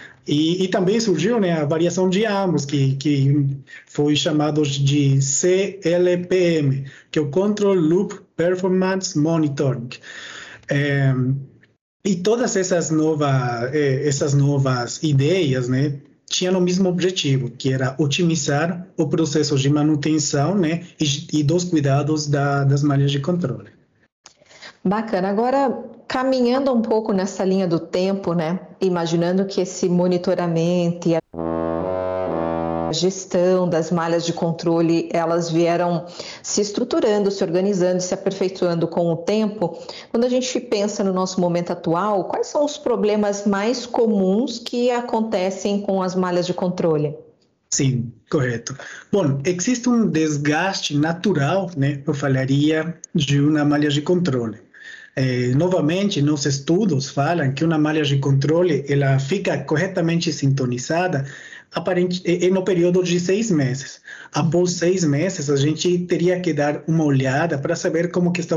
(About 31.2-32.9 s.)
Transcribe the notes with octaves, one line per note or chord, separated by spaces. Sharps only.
E2
F#2
E2